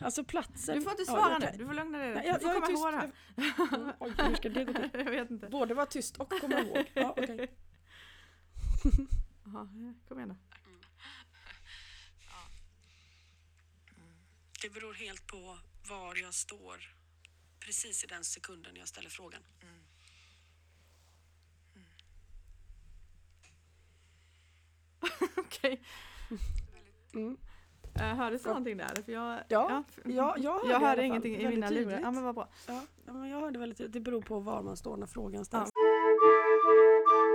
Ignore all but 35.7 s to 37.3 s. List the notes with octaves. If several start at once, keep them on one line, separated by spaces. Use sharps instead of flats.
E4 A4 B5
E4 A4 D6
E4 A4
E4 A4 D6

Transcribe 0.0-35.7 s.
Alltså platsen. Du får inte Ja, svara okej. nu, du får lugna dig. Nej, Du jag, får jag är komma ihåg det här. Mm, Oj, hur ska det gå till? jag vet inte. Både vara tyst och komma ihåg. Ja, okej. Jaha, kom igen då. Det beror helt på var jag står precis i den sekunden jag ställer frågan. Okej. Mm. Uh, hördes det någonting där? För jag, Ja, ja, jag hörde jag hörde ingenting i mina lurar. Ja men vad bra. Ja, ja, men jag hörde väldigt tydligt. Det beror på var man står när frågan Ja ställs.